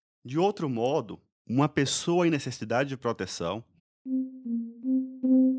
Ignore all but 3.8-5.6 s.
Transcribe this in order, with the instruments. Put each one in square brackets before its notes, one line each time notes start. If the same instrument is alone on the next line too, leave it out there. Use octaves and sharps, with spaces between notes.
[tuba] C4
A#3
C4
C4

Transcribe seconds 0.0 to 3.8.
De outro modo, uma pessoa em necessidade de proteção